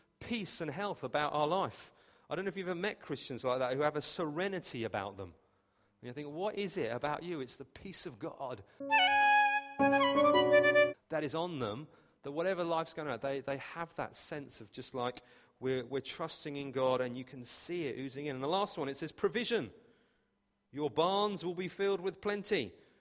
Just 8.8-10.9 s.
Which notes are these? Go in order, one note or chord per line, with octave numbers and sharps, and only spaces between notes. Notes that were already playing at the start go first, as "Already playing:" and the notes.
Already playing: C#4
A5
F#5
G#5
C#4 G#5
G#5
C#6
B5
D4 C#6
D6
F#4 B5
D5
D5
D5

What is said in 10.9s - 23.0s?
that is on them that whatever life's going on, they, they have that sense of just like we're, we're trusting in God and you can see it oozing in. And the last one, it says provision. Your barns will be filled with plenty.